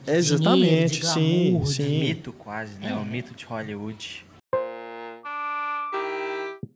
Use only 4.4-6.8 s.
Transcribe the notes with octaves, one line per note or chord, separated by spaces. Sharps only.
A#2 C5
D4 D6
D#3 E4 G4